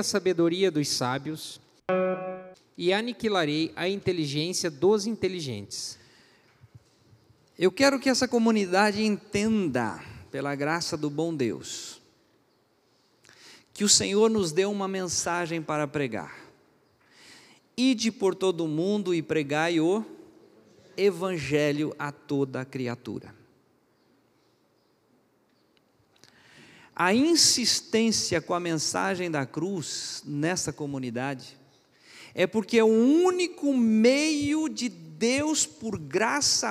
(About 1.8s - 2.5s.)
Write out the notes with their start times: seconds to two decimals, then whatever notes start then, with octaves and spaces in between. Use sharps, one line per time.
1.89 F#3